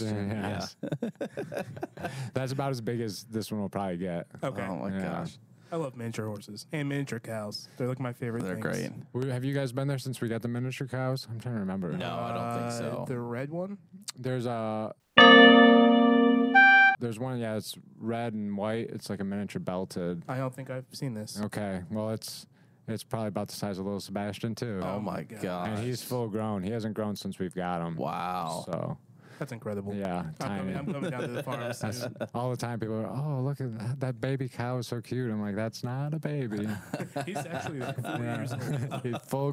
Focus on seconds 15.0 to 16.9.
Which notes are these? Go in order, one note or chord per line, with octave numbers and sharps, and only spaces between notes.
G3 A#3 C4 A#4 D5
G5